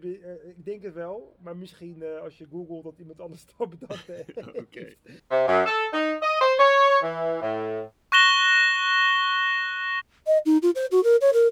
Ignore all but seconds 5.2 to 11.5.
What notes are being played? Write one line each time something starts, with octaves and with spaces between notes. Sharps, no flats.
C3
F#2
A4
D#4
D#5
C5
C#5
E3
A2
C#6 F#6 A#6 E7 G7
D#5
D#4
F4
C5
F#4
A#4
C#5
A#4